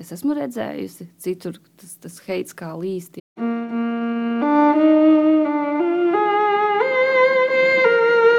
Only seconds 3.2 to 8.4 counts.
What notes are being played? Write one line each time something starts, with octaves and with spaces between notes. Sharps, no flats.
A#3
A#3
D4
D#4
D4
F4
G#4
C5
C5
A#4